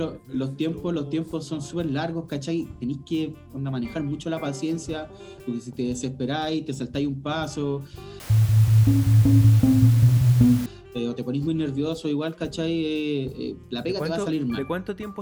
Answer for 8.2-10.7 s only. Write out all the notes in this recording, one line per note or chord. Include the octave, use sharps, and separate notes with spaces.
A2
A2
A2
A2 C#4
A2
A2 C#4
A2
A#2 C4
A#2
B2
B2
A#2 B3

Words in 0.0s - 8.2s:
los, tiempos, los tiempos son súper largos, ¿cachai? Tenéis que manejar mucho la paciencia, porque si te desesperáis, te saltáis un paso,